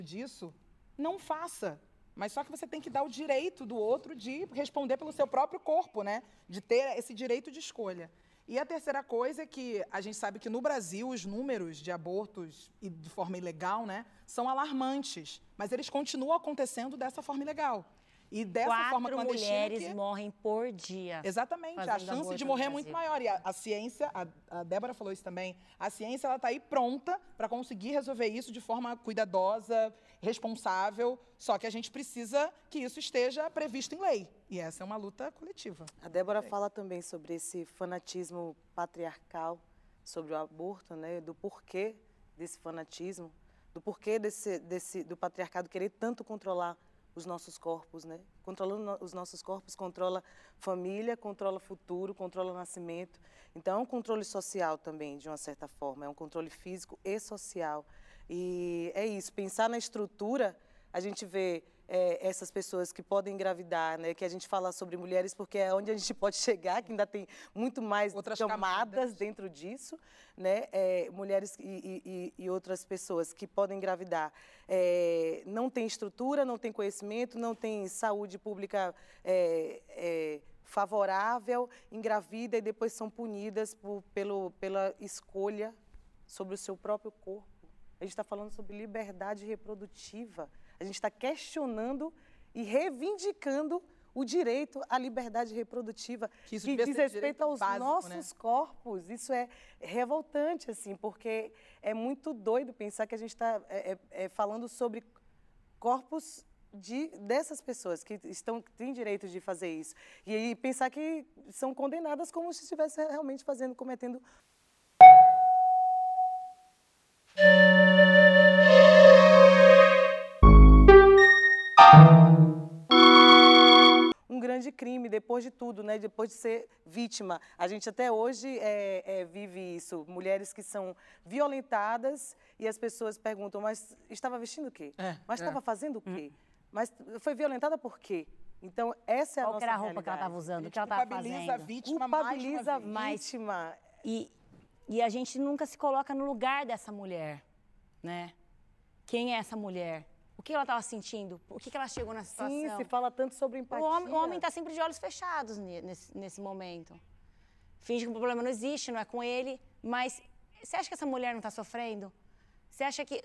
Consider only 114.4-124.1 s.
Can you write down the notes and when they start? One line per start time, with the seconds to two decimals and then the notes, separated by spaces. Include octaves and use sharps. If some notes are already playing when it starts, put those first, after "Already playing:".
115.01 F#5
117.38 F#3 D5
118.57 C5 C#5 D#5
120.42 G#1 C#6
120.88 G4
121.18 A#6
121.77 F5 G5 A5 A#5 D6 D#6
121.93 D#3 E3
122.91 B3 E4 F#4 C#6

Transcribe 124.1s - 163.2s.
um grande crime, depois de tudo, né? depois de ser vítima. A gente até hoje é, é, vive isso. Mulheres que são violentadas e as pessoas perguntam, mas estava vestindo o quê? É, mas é. estava fazendo o quê? Mas foi violentada por quê? Então, essa é a Qual nossa que era a roupa que ela realidade. estava usando? O que ela estava culpabiliza a fazendo? vítima mais Culpabiliza uma a vítima. E, e a gente nunca se coloca no lugar dessa mulher, né? Quem é essa mulher? O que ela estava sentindo? Por que, que ela chegou nessa situação? Sim, se fala tanto sobre empatia. o homem está sempre de olhos fechados ne- nesse, nesse momento. Finge que o problema não existe, não é com ele. Mas você acha que essa mulher não está sofrendo? Você acha que.